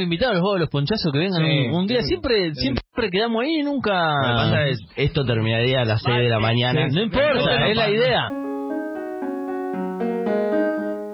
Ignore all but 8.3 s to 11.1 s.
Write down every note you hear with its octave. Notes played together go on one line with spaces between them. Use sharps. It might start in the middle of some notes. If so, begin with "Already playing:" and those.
Already playing: C#4
G#4
D#4
F#4
C#4
F#4
F#3
A#3
G#3
D#4
G#3